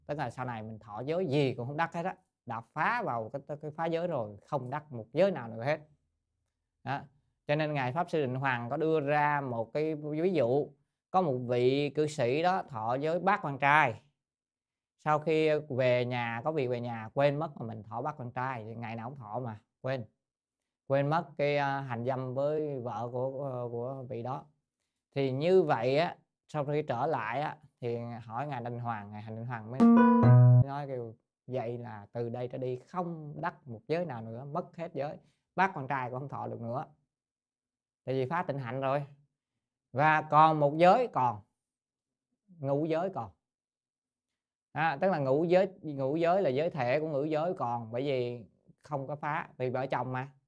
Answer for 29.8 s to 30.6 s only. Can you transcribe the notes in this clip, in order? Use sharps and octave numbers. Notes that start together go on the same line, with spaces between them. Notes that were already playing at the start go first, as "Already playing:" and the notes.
Already playing: A#3
B4
B2